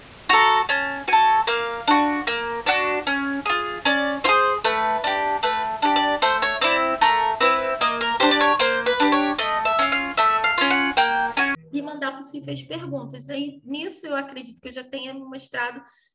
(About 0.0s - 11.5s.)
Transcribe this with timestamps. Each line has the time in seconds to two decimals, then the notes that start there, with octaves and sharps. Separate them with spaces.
0.29 F#4 A4 A#5
0.69 C#4 A5
1.08 F#4 A4 G#5
1.47 A#3 F5
1.88 D4 F#4
2.27 A#3
2.66 D4 F#4
3.07 C#4
3.46 F4 G#4
3.85 C#4 D5
4.24 F4 C5
4.29 G#4
4.64 A3 B4
5.04 D4 G4
5.43 A3 B4
5.82 D4 G4
5.96 D5
6.22 A3 C5
6.42 C#5
6.61 C4 E4 D5
7.01 A3 A#4
7.41 C4 E4 B4
7.81 A#3 D#5
8.01 A#4
8.20 D4 G4 C5
8.31 D5
8.41 C#5
8.59 A#3 C5
8.86 B4
9.00 D4 G4
9.12 C#5
9.38 A3 D#5
9.65 E5
9.79 C#4 F4
9.92 F5
10.17 A3 E5
10.44 F5
10.58 C#4 F4
10.70 F#5
10.97 A#3 G5
11.37 C#4 F#4 G#5